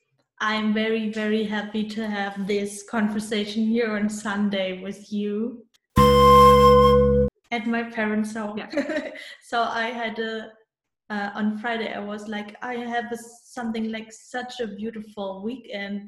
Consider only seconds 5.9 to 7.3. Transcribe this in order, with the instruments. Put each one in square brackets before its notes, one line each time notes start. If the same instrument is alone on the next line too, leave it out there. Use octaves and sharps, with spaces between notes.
[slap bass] C#2 [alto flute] B4 [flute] C6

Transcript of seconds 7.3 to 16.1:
at my parents' home. Yeah. so I had a uh, on Friday, I was like, I have a, something like such a beautiful weekend